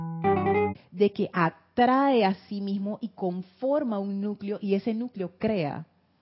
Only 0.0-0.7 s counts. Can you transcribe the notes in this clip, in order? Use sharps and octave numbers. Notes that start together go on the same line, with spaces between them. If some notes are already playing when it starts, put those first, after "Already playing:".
Already playing: E3
G2 G4
F#4
G4
G#4